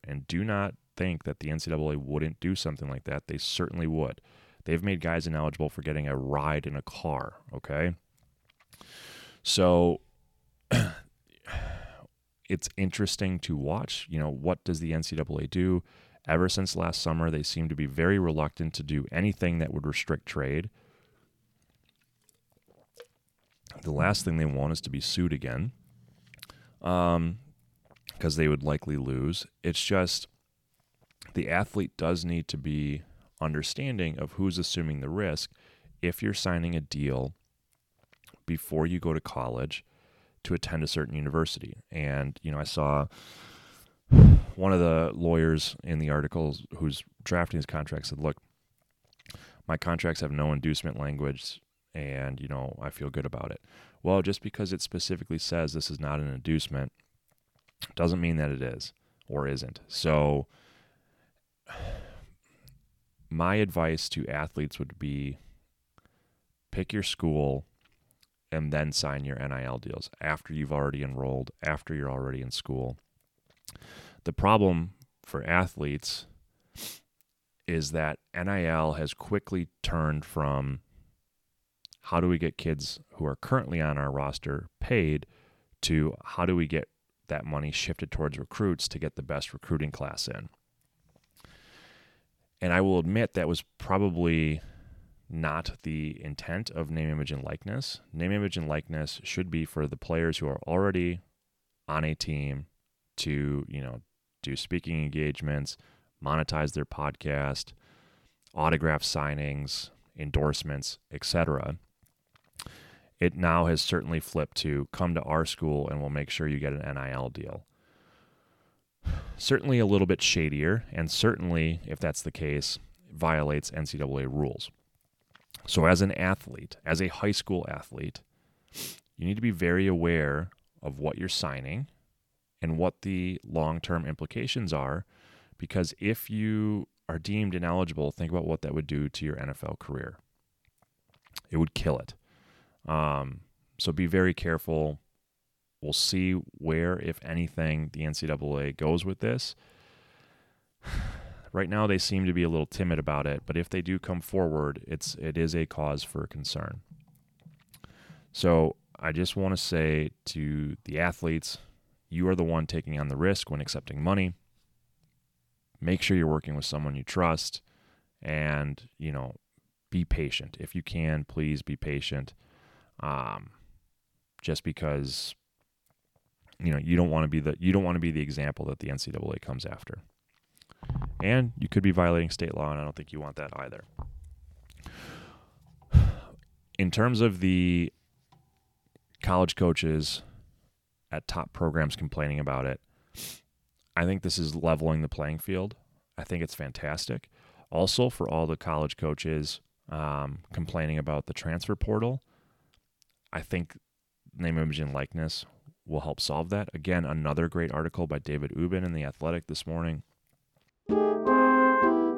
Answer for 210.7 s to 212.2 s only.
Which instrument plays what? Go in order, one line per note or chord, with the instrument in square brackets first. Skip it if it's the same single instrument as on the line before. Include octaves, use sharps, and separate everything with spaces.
[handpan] A3 D#4 G4 [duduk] G#4
[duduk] C4 [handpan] G#4 [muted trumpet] C5
[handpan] B3 G4 [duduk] E4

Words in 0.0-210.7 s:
And do not think that the NCAA wouldn't do something like that. They certainly would. They've made guys ineligible for getting a ride in a car, okay? So it's interesting to watch. You know, what does the NCAA do? Ever since last summer, they seem to be very reluctant to do anything that would restrict trade. The last thing they want is to be sued again, um, because they would likely lose. It's just the athlete does need to be understanding of who's assuming the risk if you're signing a deal before you go to college to attend a certain university. And, you know, I saw one of the lawyers in the articles who's drafting his contract said, look, my contracts have no inducement language and, you know, I feel good about it. Well, just because it specifically says this is not an inducement doesn't mean that it is or isn't. So, my advice to athletes would be pick your school and then sign your NIL deals after you've already enrolled, after you're already in school. The problem for athletes is that NIL has quickly turned from how do we get kids who are currently on our roster paid to how do we get that money shifted towards recruits to get the best recruiting class in. And I will admit that was probably not the intent of name, image, and likeness. Name, image, and likeness should be for the players who are already on a team to, you know, do speaking engagements, monetize their podcast, autograph signings, endorsements, etc. It now has certainly flipped to come to our school and we'll make sure you get an NIL deal. Certainly a little bit shadier, and certainly, if that's the case, violates NCAA rules. So, as an athlete, as a high school athlete, you need to be very aware of what you're signing and what the long term implications are. Because if you are deemed ineligible, think about what that would do to your NFL career. It would kill it. Um, so be very careful. We'll see where, if anything, the NCAA goes with this. Right now, they seem to be a little timid about it, but if they do come forward, it's it is a cause for concern. So I just want to say to the athletes, you are the one taking on the risk when accepting money. Make sure you're working with someone you trust, and you know, be patient if you can. Please be patient. Um, just because you know you don't want to be the you don't want to be the example that the NCAA comes after. And you could be violating state law, and I don't think you want that either. In terms of the college coaches at top programs complaining about it, I think this is leveling the playing field. I think it's fantastic. Also, for all the college coaches um, complaining about the transfer portal, I think name, image, and likeness will help solve that. Again, another great article by David Ubben in The Athletic this morning